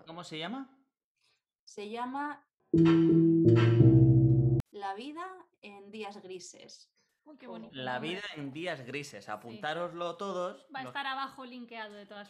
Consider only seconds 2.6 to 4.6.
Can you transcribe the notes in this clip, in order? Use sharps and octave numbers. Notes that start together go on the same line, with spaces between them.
E3
E3
A#2
C2